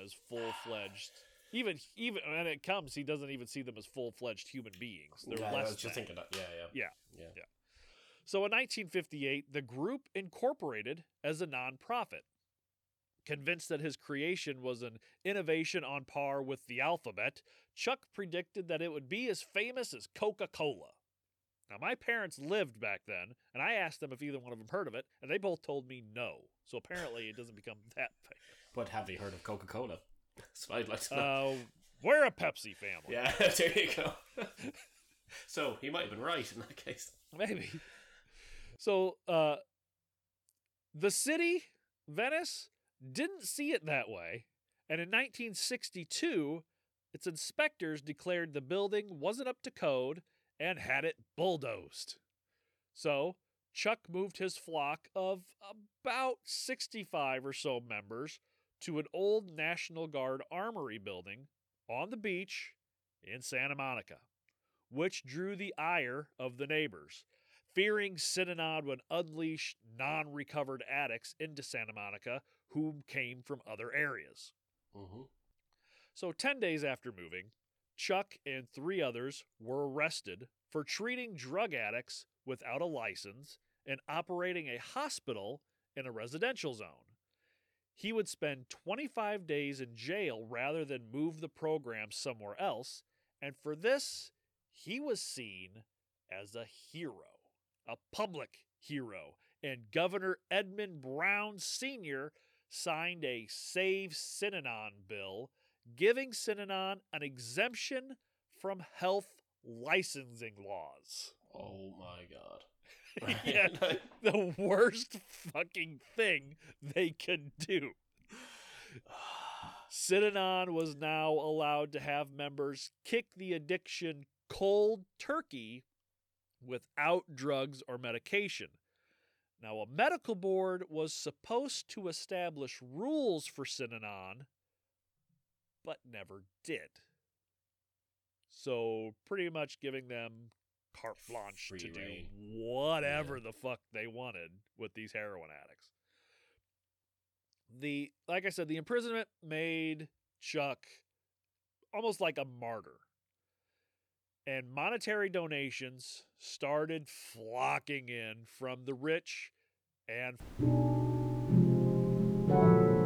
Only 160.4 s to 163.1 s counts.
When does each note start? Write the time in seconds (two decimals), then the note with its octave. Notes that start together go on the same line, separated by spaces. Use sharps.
160.59 B2 D4 D#4 G#4
161.48 C3 F3 G#3
162.16 G#3
162.47 D3 F#3 A4 B4 C#5 F#5
162.61 A#2 E3 F3 E5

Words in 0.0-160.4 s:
as full fledged. Even even when it comes, he doesn't even see them as full fledged human beings. They're yeah, I less. was just thinking that. Yeah, yeah, Yeah. yeah. So in 1958, the group incorporated as a nonprofit. Convinced that his creation was an innovation on par with the alphabet, Chuck predicted that it would be as famous as Coca Cola. Now, my parents lived back then, and I asked them if either one of them heard of it, and they both told me no. So apparently, it doesn't become that famous. But have you heard of Coca Cola? That's what I'd like to know. Uh, we're a Pepsi family. yeah, there you go. so he might have been right in that case. Maybe. So, uh, the city, Venice, didn't see it that way. And in 1962, its inspectors declared the building wasn't up to code and had it bulldozed. So, Chuck moved his flock of about 65 or so members to an old National Guard armory building on the beach in Santa Monica, which drew the ire of the neighbors fearing Synanon would unleash non recovered addicts into Santa Monica who came from other areas. Mm-hmm. So, 10 days after moving, Chuck and three others were arrested for treating drug addicts without a license and operating a hospital in a residential zone. He would spend 25 days in jail rather than move the program somewhere else, and for this, he was seen as a hero a public hero, and Governor Edmund Brown Sr. signed a Save Synanon bill giving Synanon an exemption from health licensing laws. Oh my god. yeah, the worst fucking thing they could do. Synanon was now allowed to have members kick the addiction cold turkey without drugs or medication. Now, a medical board was supposed to establish rules for Synanon, but never did. So, pretty much giving them carte blanche Free to reign. do whatever the fuck they wanted with these heroin addicts. The like I said, the imprisonment made Chuck almost like a martyr and monetary donations started flocking in from the rich and